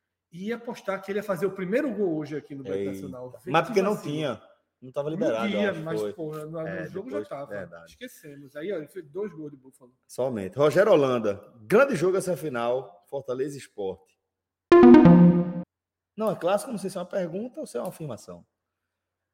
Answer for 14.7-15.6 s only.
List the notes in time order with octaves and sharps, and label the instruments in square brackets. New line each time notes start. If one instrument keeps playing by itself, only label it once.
[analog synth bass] F4
B3
D#4
F3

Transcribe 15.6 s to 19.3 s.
Não, é clássico, não sei se é uma pergunta ou se é uma afirmação.